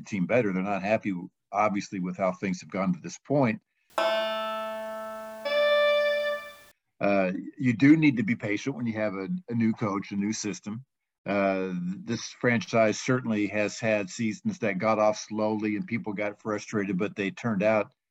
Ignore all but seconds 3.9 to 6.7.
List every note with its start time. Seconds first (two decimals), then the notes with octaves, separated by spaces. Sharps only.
3.98 A3
5.45 D5